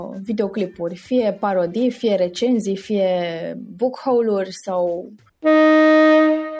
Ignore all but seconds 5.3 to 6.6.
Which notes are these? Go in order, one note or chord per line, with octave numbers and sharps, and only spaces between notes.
D#4